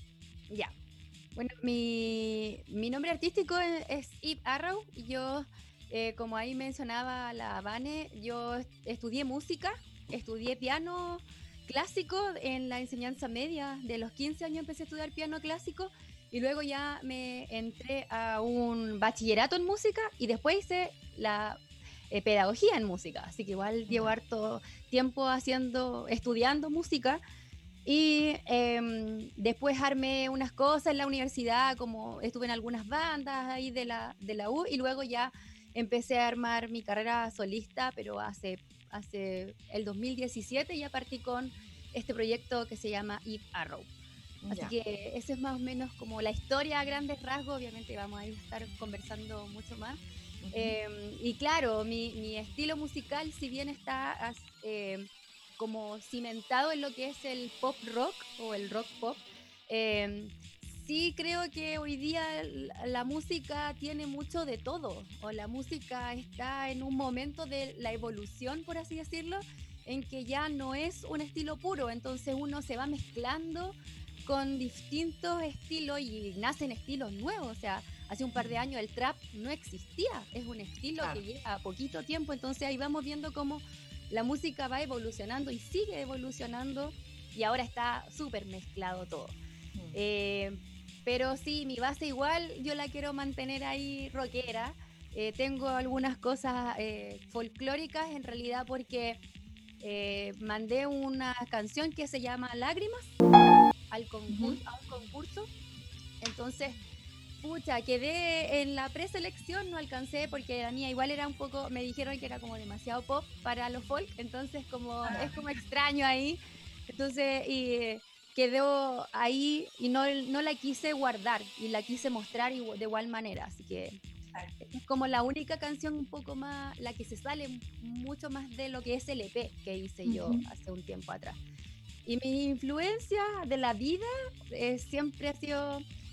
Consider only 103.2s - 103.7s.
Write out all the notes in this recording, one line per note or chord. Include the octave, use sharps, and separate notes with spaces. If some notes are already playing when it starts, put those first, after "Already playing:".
Already playing: F3 A#3 D4
G#5
A5